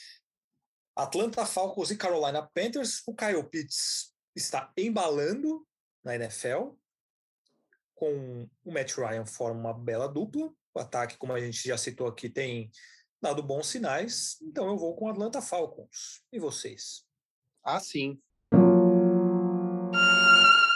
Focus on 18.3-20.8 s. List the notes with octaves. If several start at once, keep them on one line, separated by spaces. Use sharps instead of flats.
F3 F#3 A#3
F6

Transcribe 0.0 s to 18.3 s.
Atlanta Falcons e Carolina Panthers. O Kyle Pitts está embalando na NFL. Com o Matt Ryan forma uma bela dupla. O ataque, como a gente já citou aqui, tem dado bons sinais. Então eu vou com o Atlanta Falcons. E vocês? Ah, sim.